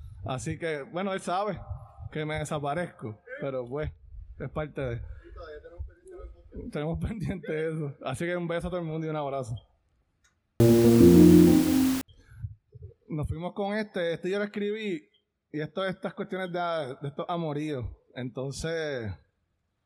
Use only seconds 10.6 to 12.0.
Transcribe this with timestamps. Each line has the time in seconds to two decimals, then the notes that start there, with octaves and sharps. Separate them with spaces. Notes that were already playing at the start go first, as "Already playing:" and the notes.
Already playing: A#2
10.68 A#3
10.84 A#3
11.00 F2
11.15 D#4
11.32 D#4
11.47 C4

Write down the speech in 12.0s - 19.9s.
Nos fuimos con este, este yo lo escribí, y esto estas cuestiones de, de estos amoríos. Entonces,